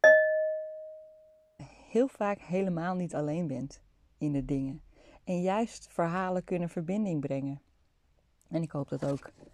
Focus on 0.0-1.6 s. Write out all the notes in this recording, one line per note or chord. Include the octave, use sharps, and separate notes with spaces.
D#5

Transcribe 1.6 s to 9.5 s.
heel vaak helemaal niet alleen bent in de dingen. En juist verhalen kunnen verbinding brengen. En ik hoop dat ook